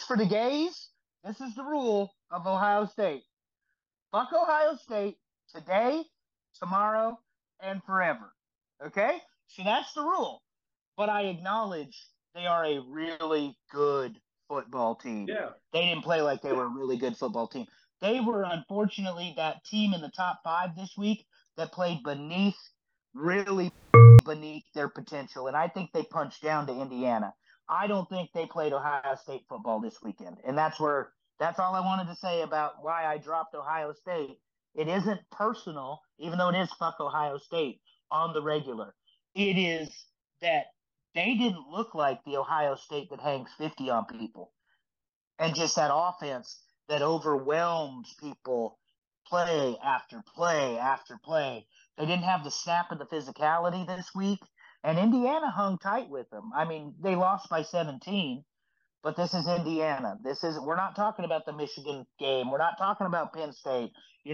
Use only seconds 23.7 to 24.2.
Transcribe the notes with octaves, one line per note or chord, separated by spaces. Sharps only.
A#2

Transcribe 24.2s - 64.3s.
beneath their potential. And I think they punched down to Indiana. I don't think they played Ohio State football this weekend. And that's where that's all I wanted to say about why I dropped Ohio State. It isn't personal, even though it is fuck Ohio State on the regular. It is that they didn't look like the Ohio State that hangs 50 on people and just that offense that overwhelms people play after play after play. They didn't have the snap and the physicality this week. And Indiana hung tight with them. I mean, they lost by 17, but this is Indiana. This is we're not talking about the Michigan game. We're not talking about Penn State. You're